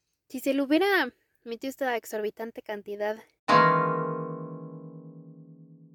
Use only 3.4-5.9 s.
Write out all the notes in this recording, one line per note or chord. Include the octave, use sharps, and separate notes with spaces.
D#3 E3 G#3 A#3 C#4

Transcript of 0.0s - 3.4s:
Si se le hubiera metido esta exorbitante cantidad,